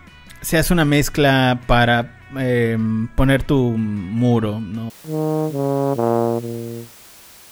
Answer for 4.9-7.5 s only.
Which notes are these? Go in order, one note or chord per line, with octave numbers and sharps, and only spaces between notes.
D#3
C#3
A#2
A#2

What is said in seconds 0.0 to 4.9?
se hace una mezcla para eh, poner tu muro, ¿no?